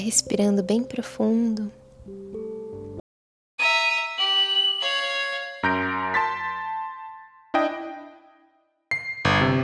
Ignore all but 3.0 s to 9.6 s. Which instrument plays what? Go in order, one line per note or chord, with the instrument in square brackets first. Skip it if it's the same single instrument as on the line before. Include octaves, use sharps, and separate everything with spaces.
[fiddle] E5 A#5 [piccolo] D#7
[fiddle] G4 [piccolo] F#7
[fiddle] C#5 F5
[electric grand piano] F#2 A#5 G6 A#6 D7
A5 C6 A6 B6
D4 E4 D#5 G5
C7
G1
C3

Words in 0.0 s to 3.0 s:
respirando bem profundo.